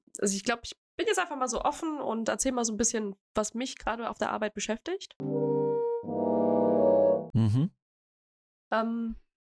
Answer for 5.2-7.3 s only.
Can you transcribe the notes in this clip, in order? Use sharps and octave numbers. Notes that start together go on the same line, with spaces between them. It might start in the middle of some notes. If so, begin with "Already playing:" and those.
Already playing: D3 G3 C4
A#4
G#2 E3 G3 A#3
C#5